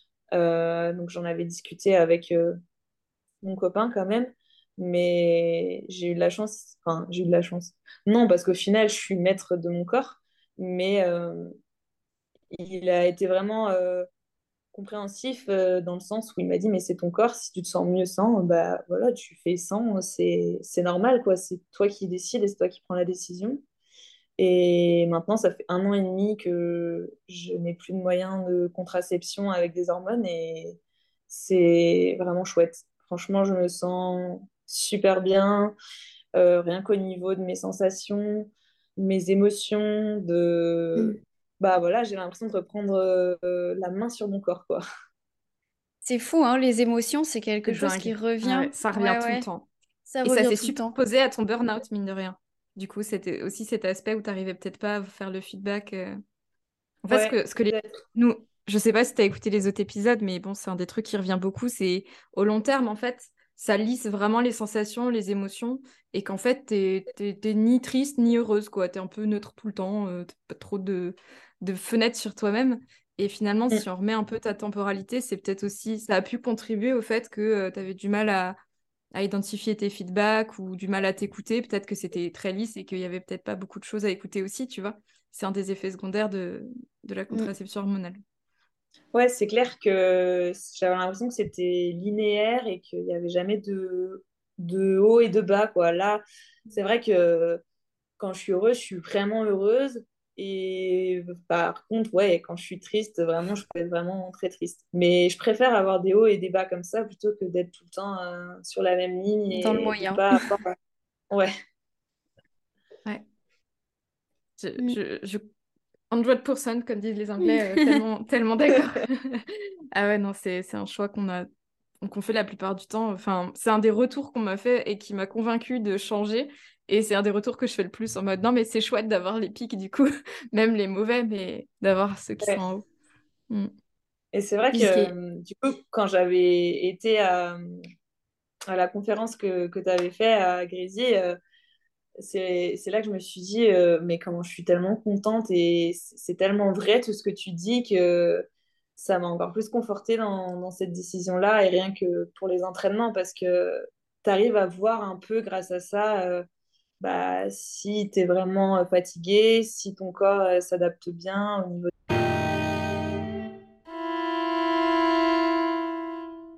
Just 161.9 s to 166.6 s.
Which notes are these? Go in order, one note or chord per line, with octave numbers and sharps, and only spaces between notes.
F#2 A#2 D#3 A3 D#4 G4
E4 F4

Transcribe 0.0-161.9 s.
Euh, donc, j'en avais discuté avec euh, mon copain quand même, mais j'ai eu de la chance. Enfin, j'ai eu de la chance. Non, parce qu'au final, je suis maître de mon corps, mais il a été vraiment compréhensif dans le sens où il m'a dit mais c'est ton corps si tu te sens mieux sans bah voilà tu fais sans c'est c'est normal quoi c'est toi qui décides et c'est toi qui prends la décision et maintenant, ça fait un an et demi que je n'ai plus de moyens de contraception avec des hormones et c'est vraiment chouette. Franchement, je me sens super bien, euh, rien qu'au niveau de mes sensations, mes émotions, de... Mm. Bah voilà, j'ai l'impression de reprendre euh, la main sur mon corps, quoi. C'est fou, hein, les émotions, c'est quelque chose qui revient. ça revient tout le temps. Ça et ça s'est supposé à ton burn-out, mine de rien. Du coup, c'était aussi cet aspect où tu n'arrivais peut-être pas à faire le feedback. Euh. En fait, ce que, ce que les... nous, je sais pas si tu as écouté les autres épisodes, mais bon, c'est un des trucs qui revient beaucoup. C'est au long terme, en fait, ça lisse vraiment les sensations, les émotions, et qu'en fait, tu n'es ni triste ni heureuse, quoi. Tu es un peu neutre tout le temps, euh, pas trop de, de fenêtres sur toi-même. Et finalement, mm. si on remet un peu ta temporalité, c'est peut-être aussi, ça a pu contribuer au fait que euh, tu avais du mal à, à identifier tes feedbacks ou du mal à t'écouter. Peut-être que c'était très lisse et qu'il y avait peut-être pas beaucoup de choses à écouter aussi, tu vois. C'est un des effets secondaires de, de la mm. contraception hormonale. Ouais, c'est clair que j'avais l'impression que c'était linéaire et qu'il n'y avait jamais de, de haut et de bas, quoi. Là, c'est vrai que quand je suis heureuse, je suis vraiment heureuse. Et par contre, ouais, quand je suis triste, vraiment, je peux être vraiment très triste. Mais je préfère avoir des hauts et des bas comme ça plutôt que d'être tout le temps euh, sur la même ligne. Dans le moyen. Ouais. Ouais. Je, mm. je, je... 100%, comme disent les Anglais, euh, tellement, tellement d'accord. ah ouais, non, c'est un choix qu'on a qu'on fait la plupart du temps. Enfin, c'est un des retours qu'on m'a fait et qui m'a convaincu de changer. Et c'est un des retours que je fais le plus en mode non, mais c'est chouette d'avoir les pics, du coup, même les mauvais, mais d'avoir ceux qui sont en haut. Mm. Et c'est vrai que euh, du coup, quand j'avais été à, à, la conférence que, que tu avais fait à Grésy, euh, c'est là que je me suis dit, euh, mais comment je suis tellement contente et c'est tellement vrai tout ce que tu dis que ça m'a encore plus confortée dans, cette décision-là et rien que pour les entraînements parce que tu arrives à voir un peu grâce à ça bah, si tu es vraiment euh, fatigué, si ton corps euh, s'adapte bien au niveau